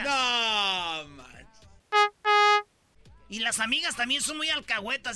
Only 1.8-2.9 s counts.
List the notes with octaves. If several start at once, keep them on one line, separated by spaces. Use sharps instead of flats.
G#4
G#4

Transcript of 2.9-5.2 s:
Y las amigas también son muy alcahuetas.